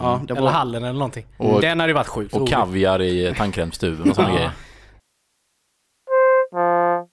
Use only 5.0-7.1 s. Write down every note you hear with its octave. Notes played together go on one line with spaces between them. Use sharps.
C5
F3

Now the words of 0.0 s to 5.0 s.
Ja, det Eller var- hallen eller någonting. Och- Den hade ju varit sjukt Och rolig. kaviar i tandkrämstuben och sådana grejer.